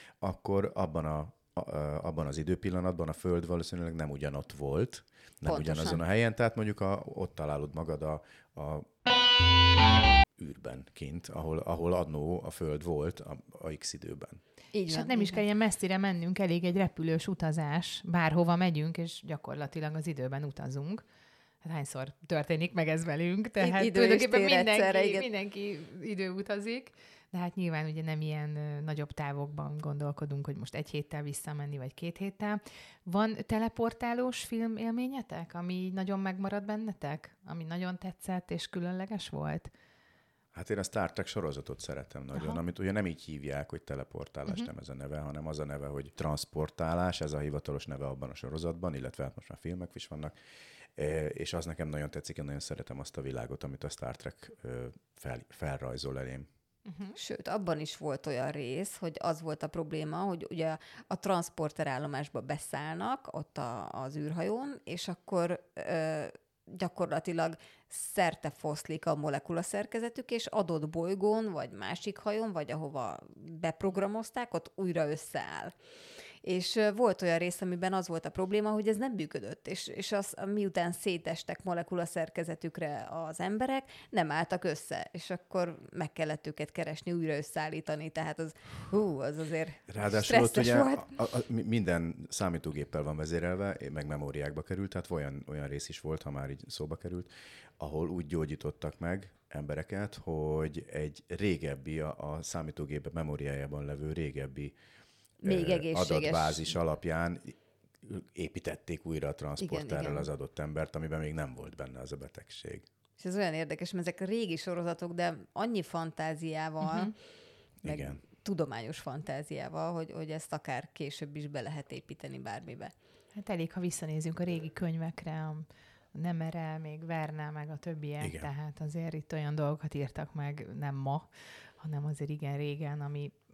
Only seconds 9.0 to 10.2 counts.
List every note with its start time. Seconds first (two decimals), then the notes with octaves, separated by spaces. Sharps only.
9.07 B3 B4
9.39 F2
9.78 A2 A3
10.03 C2 G4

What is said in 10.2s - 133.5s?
űrben kint, ahol, ahol adnó a Föld volt a, a X időben. Így és van, hát nem is kell ilyen messzire mennünk, elég egy repülős utazás, bárhova megyünk, és gyakorlatilag az időben utazunk. Hát hányszor történik meg ez velünk, tehát Idő tulajdonképpen mindenki, egyszerre, mindenki idő utazik, de hát nyilván ugye nem ilyen ö, nagyobb távokban gondolkodunk, hogy most egy héttel visszamenni, vagy két héttel. Van teleportálós film élményetek, ami nagyon megmarad bennetek? Ami nagyon tetszett és különleges volt? Hát én a Star Trek sorozatot szeretem nagyon, Aha. amit ugye nem így hívják, hogy teleportálás, uh-huh. nem ez a neve, hanem az a neve, hogy transportálás, ez a hivatalos neve abban a sorozatban, illetve hát most már filmek is vannak, e, és az nekem nagyon tetszik, én nagyon szeretem azt a világot, amit a Star Trek fel, felrajzol elém. Uh-huh. Sőt, abban is volt olyan rész, hogy az volt a probléma, hogy ugye a transporterállomásba beszállnak ott a, az űrhajón, és akkor ö, gyakorlatilag szerte foszlik a molekula szerkezetük, és adott bolygón, vagy másik hajón, vagy ahova beprogramozták, ott újra összeáll. És volt olyan rész, amiben az volt a probléma, hogy ez nem működött, és, és az, miután szétestek molekula szerkezetükre az emberek, nem álltak össze, és akkor meg kellett őket keresni, újra összeállítani, tehát az, hú, az azért Ráadásul ott ugye volt. A, a, minden számítógéppel van vezérelve, meg memóriákba került, tehát olyan, olyan rész is volt, ha már így szóba került, ahol úgy gyógyítottak meg embereket, hogy egy régebbi, a, a számítógép memóriájában levő régebbi még egészséges. adatbázis alapján építették újra a transportárral az adott embert, amiben még nem volt benne az a betegség. És ez olyan érdekes, mert ezek a régi sorozatok, de annyi fantáziával, uh-huh. meg Igen. tudományos fantáziával, hogy, hogy ezt akár később is be lehet építeni bármibe. Hát elég, ha visszanézünk a régi könyvekre, a Nemere, még Verne, meg a többiek, Igen. tehát azért itt olyan dolgokat írtak meg, nem ma, hanem azért igen régen, ami